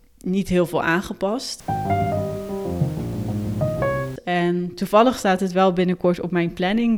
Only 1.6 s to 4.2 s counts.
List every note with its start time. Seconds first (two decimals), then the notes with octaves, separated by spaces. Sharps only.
1.68 G#1 G5
1.85 G2 F5
2.01 G#1
2.12 G3 D#5
2.33 G3
2.49 G3
2.65 F2
2.81 D#3
2.97 A#1
3.13 G#2
3.28 G#2
3.45 A#1
3.61 D#3 D#5
3.76 C2
3.82 C#5
3.93 C3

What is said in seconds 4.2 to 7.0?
En toevallig staat het wel binnenkort op mijn planning.